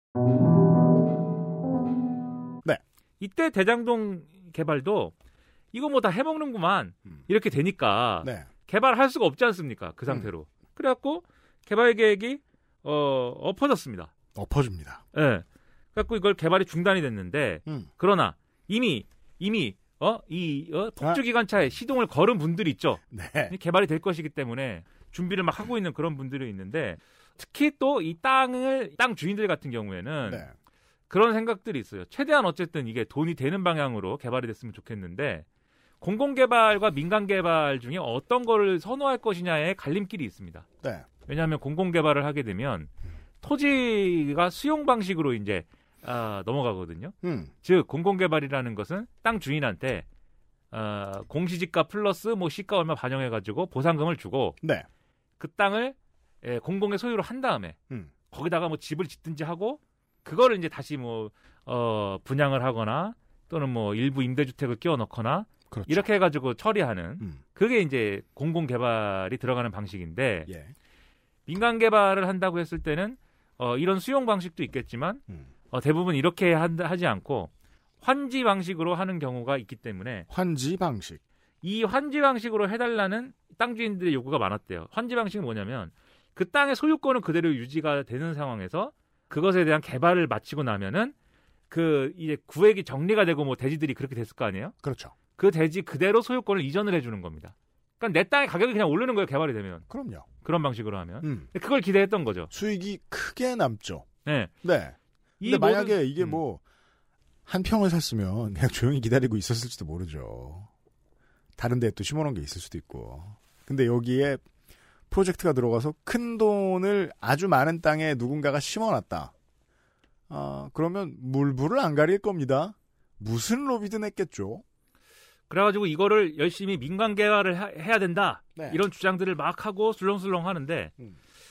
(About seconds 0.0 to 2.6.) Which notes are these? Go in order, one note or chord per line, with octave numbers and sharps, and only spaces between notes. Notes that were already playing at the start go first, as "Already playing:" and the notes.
B2
C3
D3
F3
E3
G3
B3
A3
C4
B3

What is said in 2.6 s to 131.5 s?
네. 이때 대장동 개발도 이거 뭐 다 해먹는구만 음. 이렇게 되니까 네. 개발할 수가 없지 않습니까? 그 상태로. 그래갖고 개발 계획이 어 엎어졌습니다. 엎어집니다. 예. 그래갖고 이걸 개발이 중단이 됐는데 음. 그러나 이미 이미 어 이 어, 폭주 기관차에 시동을 걸은 분들이 있죠. 네. 개발이 될 것이기 때문에 준비를 막 하고 있는 그런 분들이 있는데 특히 또 이 땅을 땅 주인들 같은 경우에는 네. 그런 생각들이 있어요. 최대한 어쨌든 이게 돈이 되는 방향으로 개발이 됐으면 좋겠는데 공공개발과 민간개발 중에 어떤 거를 선호할 것이냐에 갈림길이 있습니다. 네. 왜냐하면 공공개발을 하게 되면 토지가 수용 방식으로 이제 아, 넘어가거든요. 음. 즉 공공개발이라는 것은 땅 주인한테 어, 공시지가 플러스 뭐 시가 얼마 반영해가지고 보상금을 주고 네. 그 땅을 예, 공공의 소유로 한 다음에 음. 거기다가 뭐 집을 짓든지 하고 그거를 이제 다시 뭐 어, 분양을 하거나 또는 뭐 일부 임대주택을 끼워 넣거나 그렇죠. 이렇게 해가지고 처리하는 음. 그게 이제 공공개발이 들어가는 방식인데 예. 민간 개발을 한다고 했을 때는 어, 이런 수용 방식도 있겠지만 음. 어, 대부분 이렇게 한- 하지 않고 환지 방식으로 하는 경우가 있기 때문에 환지 방식. 이 환지 방식으로 해달라는 땅 주인들의 요구가 많았대요. 환지 방식은 뭐냐면 그 땅의 소유권은 그대로 유지가 되는 상황에서 그것에 대한 개발을 마치고 나면은 그 이제 구획이 정리가 되고 뭐 대지들이 그렇게 됐을 거 아니에요? 그렇죠. 그 대지 그대로 소유권을 이전을 해주는 겁니다. 그러니까 내 땅의 가격이 그냥 오르는 거예요. 개발이 되면 그럼요. 그런 방식으로 하면 음. 그걸 기대했던 거죠. 수익이 크게 남죠. 네. 네. 이 근데 만약에 모든- 이게 음. 뭐, 한 평을 샀으면 그냥 조용히 기다리고 있었을지도 모르죠. 다른 데에 또 심어놓은 게 있을 수도 있고. 근데 여기에 프로젝트가 들어가서 큰 돈을 아주 많은 땅에 누군가가 심어놨다. 아, 그러면 물불을 안 가릴 겁니다. 무슨 로비든 했겠죠. 그래가지고 이거를 열심히 민간 개발을 하- 해야 된다 네. 이런 주장들을 막 하고 술렁술렁 하는데 음.